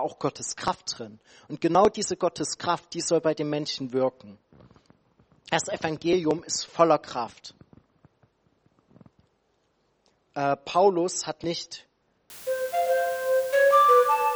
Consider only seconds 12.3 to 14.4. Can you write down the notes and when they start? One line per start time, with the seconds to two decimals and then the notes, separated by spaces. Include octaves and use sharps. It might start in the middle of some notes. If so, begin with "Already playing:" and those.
12.47 C5
12.72 F5
12.88 C5
13.53 C#5
13.72 D6
13.88 B4
14.09 A5